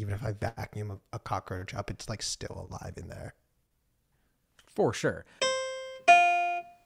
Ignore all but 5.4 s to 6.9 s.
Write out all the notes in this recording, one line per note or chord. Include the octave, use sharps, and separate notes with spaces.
C5
F4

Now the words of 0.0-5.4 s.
even if I vacuum a, a cockroach up, it's like still alive in there. For sure.